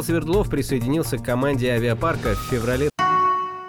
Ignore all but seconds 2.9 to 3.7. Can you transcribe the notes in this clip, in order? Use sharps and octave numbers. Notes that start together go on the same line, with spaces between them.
F#4